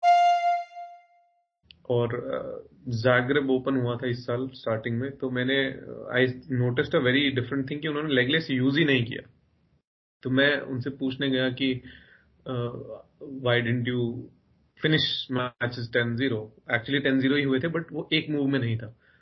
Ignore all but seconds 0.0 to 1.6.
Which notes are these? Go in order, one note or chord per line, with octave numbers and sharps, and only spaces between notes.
F5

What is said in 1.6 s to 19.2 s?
और जैग्रेब ओपन हुआ था इस साल स्टार्टिंग में। तो मैंने I noticed a very different thing कि उन्होंने लेग लेस यूज़ ही नहीं किया। तो मैं उनसे पूछने गया कि why didn't you finish matches ten zero actually ten zero ही हुए थे बट वो एक मूव में नहीं था।